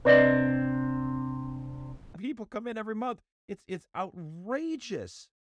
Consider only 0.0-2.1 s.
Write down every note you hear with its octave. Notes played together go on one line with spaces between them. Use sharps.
C3 C4 D4 B4 D5 D#5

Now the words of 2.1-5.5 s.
of people come in every month. It's it's outrageous.